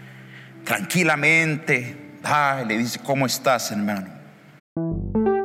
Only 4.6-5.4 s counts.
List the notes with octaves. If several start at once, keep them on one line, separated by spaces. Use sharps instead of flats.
E3
G1
A3
G4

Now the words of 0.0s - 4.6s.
tranquilamente, le dice, ¿cómo estás hermano?